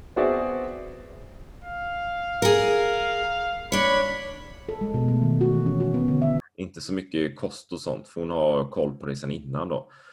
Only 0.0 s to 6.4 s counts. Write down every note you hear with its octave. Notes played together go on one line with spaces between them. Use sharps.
B3 C4 F#4 G#4 D5 E5
F5
G#4 A#4
D4 C#5 B5
A4
G#3
B2
A3
D#3
F#4
E3
C#4
F#4
B3
D3
E5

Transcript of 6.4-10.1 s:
Inte så mycket kost och sånt för hon har koll på det sedan innan då.